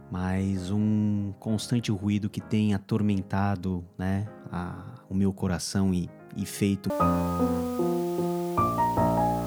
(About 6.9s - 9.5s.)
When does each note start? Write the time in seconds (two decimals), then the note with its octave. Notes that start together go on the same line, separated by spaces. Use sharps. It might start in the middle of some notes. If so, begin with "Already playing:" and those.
Already playing: D4
7.00 F2 D#6
7.39 B3
7.79 F3
8.18 F3
8.57 A#1 D6
8.78 A#5
8.97 A#1 A#5
9.17 G#5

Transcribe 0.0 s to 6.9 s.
Mas um constante ruído que tem atormentado, né, a, o meu coração e e feito